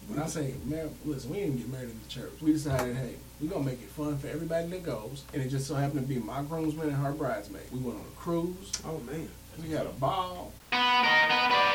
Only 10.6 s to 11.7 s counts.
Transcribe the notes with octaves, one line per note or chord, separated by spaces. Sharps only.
B3
A#4 D#5
B3
B4 D5